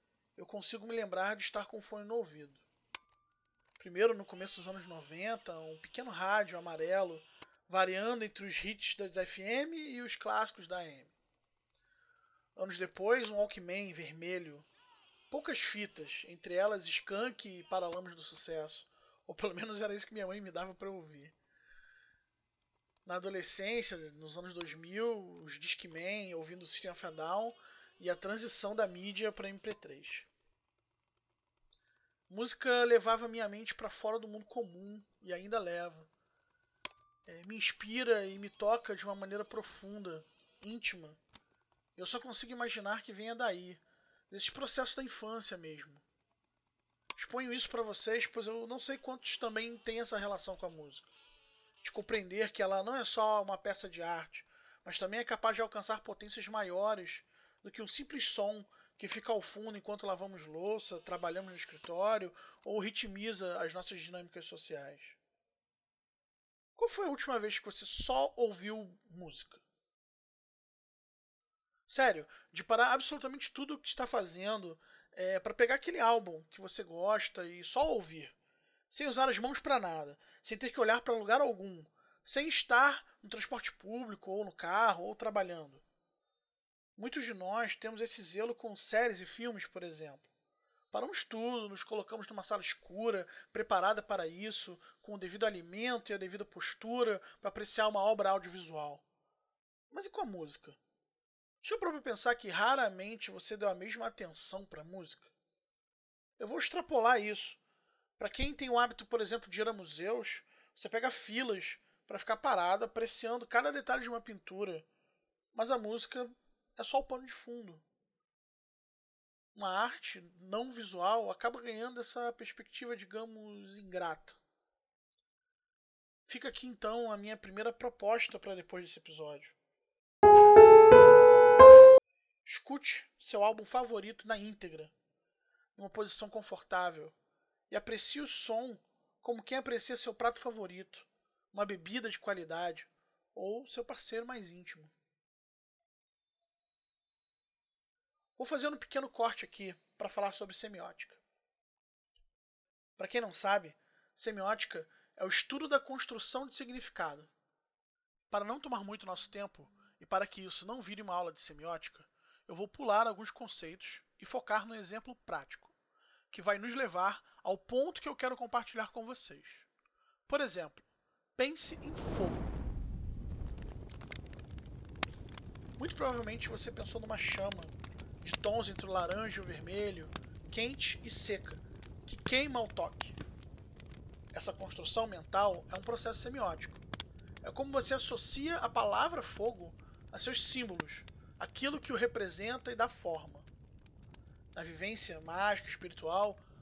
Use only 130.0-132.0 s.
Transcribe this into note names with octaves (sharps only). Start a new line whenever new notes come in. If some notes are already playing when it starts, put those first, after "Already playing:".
G#4
A4
B4
C5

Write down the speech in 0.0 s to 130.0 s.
eu consigo me lembrar de estar com fone no ouvido. Primeiro, no começo dos anos 90, um pequeno rádio amarelo, variando entre os hits das FM e os clássicos da AM. Anos depois, um Walkman vermelho, poucas fitas, entre elas Skank e Paralamas do Sucesso, ou pelo menos era isso que minha mãe me dava para ouvir na adolescência, nos anos 2000, os Discman, ouvindo o System of a Down e a transição da mídia para MP3. Música levava minha mente para fora do mundo comum e ainda leva. É, me inspira e me toca de uma maneira profunda, íntima. Eu só consigo imaginar que venha daí, desses processos da infância mesmo. Exponho isso para vocês, pois eu não sei quantos também têm essa relação com a música de compreender que ela não é só uma peça de arte, mas também é capaz de alcançar potências maiores do que um simples som que fica ao fundo enquanto lavamos louça, trabalhamos no escritório ou ritmiza as nossas dinâmicas sociais. Qual foi a última vez que você só ouviu música? Sério, de parar absolutamente tudo o que está fazendo é, para pegar aquele álbum que você gosta e só ouvir sem usar as mãos para nada, sem ter que olhar para lugar algum, sem estar no transporte público ou no carro ou trabalhando. Muitos de nós temos esse zelo com séries e filmes, por exemplo. Paramos tudo, nos colocamos numa sala escura, preparada para isso, com o devido alimento e a devida postura para apreciar uma obra audiovisual. Mas e com a música? Já parou para pensar que raramente você deu a mesma atenção para a música? Eu vou extrapolar isso para quem tem o hábito, por exemplo, de ir a museus, você pega filas para ficar parado apreciando cada detalhe de uma pintura, mas a música é só o pano de fundo. Uma arte não visual acaba ganhando essa perspectiva, digamos, ingrata. Fica aqui então a minha primeira proposta para depois desse episódio.